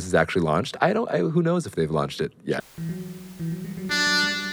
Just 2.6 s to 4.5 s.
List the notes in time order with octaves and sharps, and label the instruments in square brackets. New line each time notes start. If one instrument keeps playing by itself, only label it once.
[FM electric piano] E3
F#3
E3
F#3
G3
F#3
[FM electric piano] F#3 [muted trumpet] D4
[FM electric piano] F#3
G3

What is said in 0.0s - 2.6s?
is actually launched. I don't. I, who knows if they've launched it yet?